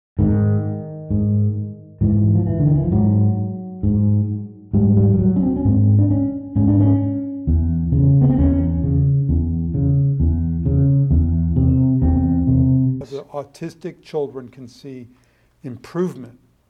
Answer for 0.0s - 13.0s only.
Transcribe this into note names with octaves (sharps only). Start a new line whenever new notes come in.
G#2 D#3
G#2
G#2 E3
F3
E3
D3
D#3
E3
F3
G#2 F#3
G#2
G#2 G3
G3
G3
F#3
C#4
C4
C#4
G#2 C4
D4
C#4
G#2 C#4
D4
C#4
E2
C#3
B3
C4
E2 C#4
C#3
E2
C#3
E2
C#3
E2
C3
E2 C4
C3